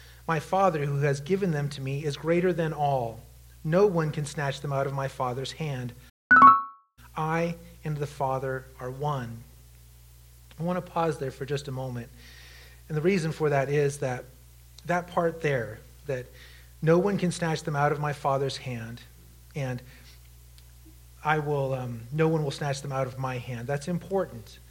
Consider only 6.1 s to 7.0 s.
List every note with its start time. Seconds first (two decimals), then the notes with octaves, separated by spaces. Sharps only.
6.31 F#6
6.36 E6
6.42 C#6
6.47 E6